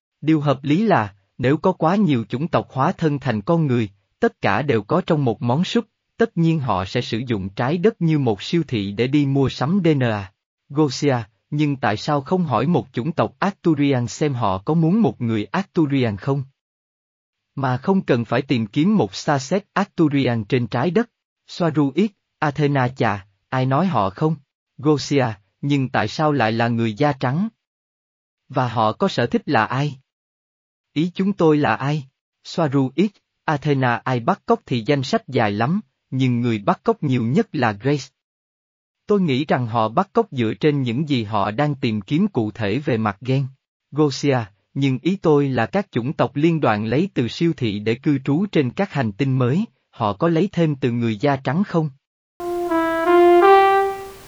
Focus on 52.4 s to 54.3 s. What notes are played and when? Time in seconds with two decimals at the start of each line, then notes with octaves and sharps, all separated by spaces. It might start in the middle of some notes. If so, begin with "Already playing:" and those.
Already playing: F4
52.69 E4
53.06 F4
53.42 G4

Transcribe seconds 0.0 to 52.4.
Điều hợp lý là, nếu có quá nhiều chủng tộc hóa thân thành con người, tất cả đều có trong một món súp, tất nhiên họ sẽ sử dụng trái đất như một siêu thị để đi mua sắm DNA. Gosia, nhưng tại sao không hỏi một chủng tộc Arturian xem họ có muốn một người Arturian không? Mà không cần phải tìm kiếm một xa xét Arturian trên trái đất. Soaru Athena chà, ai nói họ không? Gosia, nhưng tại sao lại là người da trắng? Và họ có sở thích là ai? Ý chúng tôi là ai? Soaru Athena ai bắt cóc thì danh sách dài lắm, nhưng người bắt cóc nhiều nhất là Grace. Tôi nghĩ rằng họ bắt cóc dựa trên những gì họ đang tìm kiếm cụ thể về mặt gen. Gosia, nhưng ý tôi là các chủng tộc liên đoàn lấy từ siêu thị để cư trú trên các hành tinh mới, họ có lấy thêm từ người da trắng không?